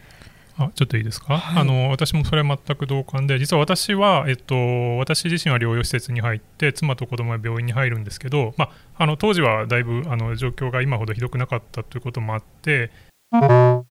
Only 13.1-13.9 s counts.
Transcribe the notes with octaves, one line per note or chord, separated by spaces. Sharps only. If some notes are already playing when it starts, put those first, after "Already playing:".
A#3
C#3
B2